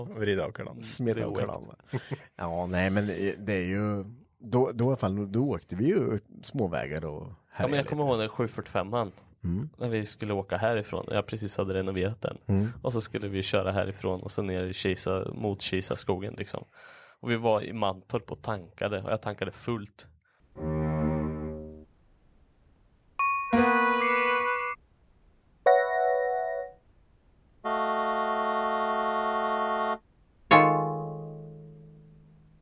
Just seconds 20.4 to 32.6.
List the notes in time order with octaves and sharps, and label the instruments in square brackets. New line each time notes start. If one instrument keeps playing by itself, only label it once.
[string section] D#2
[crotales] C#6
[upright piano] A#3 B3 [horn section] B4
[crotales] D6 C7 C#7
[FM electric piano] B4 C#5 E5 F#5 A#6
[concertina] A3 F#4 D#5 F5
[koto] D#3 G#3 F4 A4 C#5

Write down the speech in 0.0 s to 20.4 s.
Vrida av kardan. Smeta Det är av kardan. Ja, nej men det är ju, då, då i alla fall, då åkte vi ju småvägar och Ja, men jag kommer ihåg den 745an. När vi skulle åka härifrån. Jag precis hade renoverat den. Och så skulle vi köra härifrån och så ner i Kisa, mot Kisa skogen liksom. Och vi var i Mantorp och tankade och jag tankade fullt.